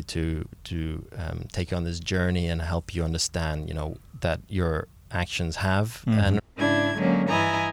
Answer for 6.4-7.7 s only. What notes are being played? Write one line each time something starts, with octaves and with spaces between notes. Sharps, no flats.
G#2 C#3 D4 E4 G#6
D3 F#3 G#3 A#3 C#4
G2 E3 E4 D#5 G#5 A#5